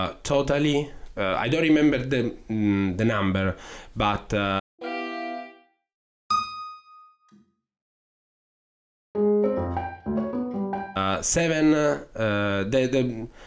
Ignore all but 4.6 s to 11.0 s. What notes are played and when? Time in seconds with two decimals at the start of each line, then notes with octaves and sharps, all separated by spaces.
4.81 B3 E4 G4 F5
6.31 D#6
9.15 G#3
9.44 C4
9.57 F2
9.77 G5
10.06 D2
10.17 C#5
10.33 B3
10.54 G3
10.73 G5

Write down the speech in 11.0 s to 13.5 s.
seven the the